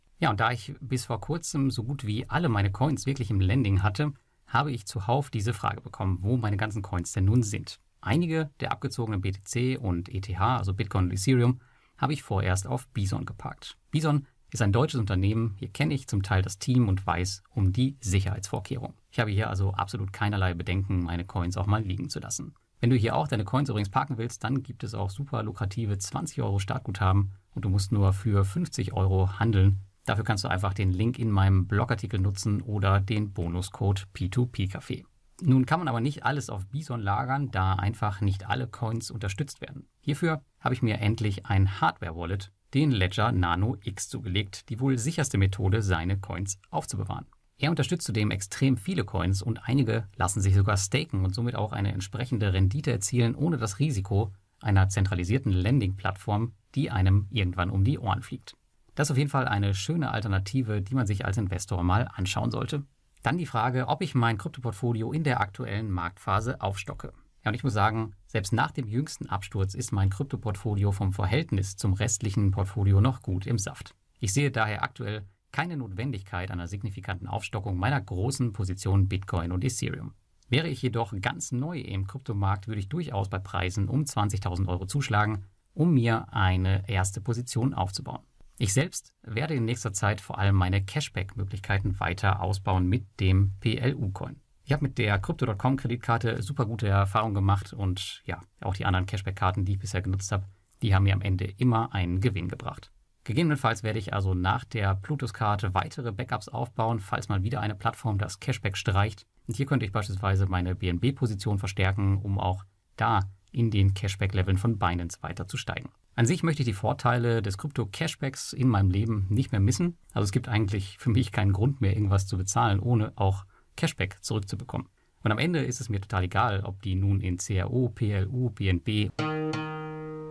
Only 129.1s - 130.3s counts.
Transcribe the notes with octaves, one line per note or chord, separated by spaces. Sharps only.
D#3
D#3